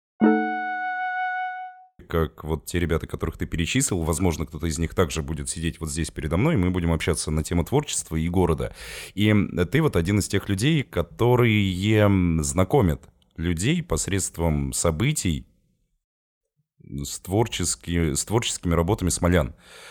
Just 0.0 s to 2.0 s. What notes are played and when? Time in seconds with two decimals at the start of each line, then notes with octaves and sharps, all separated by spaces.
0.21 A3 D#4 A4 F#5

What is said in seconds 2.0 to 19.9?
как вот те ребята, которых ты перечислил. Возможно, кто-то из них также будет сидеть вот здесь передо мной, и мы будем общаться на тему творчества и города. И ты вот один из тех людей, которые знакомят людей посредством событий с, творчески, с творческими работами смолян.